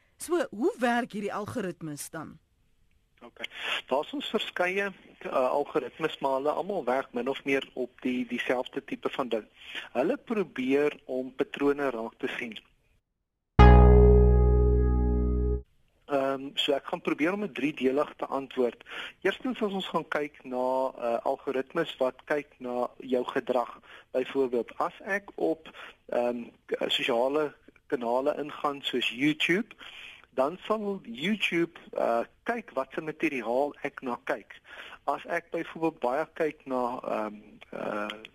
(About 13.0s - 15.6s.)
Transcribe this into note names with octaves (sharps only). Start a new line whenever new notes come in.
B1 G#4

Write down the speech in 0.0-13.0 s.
So, hoe werk hierdie algoritmes dan? OK. Daar's ons verskeie uh, algoritmes maar hulle almal werk min of meer op die dieselfde tipe van ding. Hulle probeer om patrone raak te sien.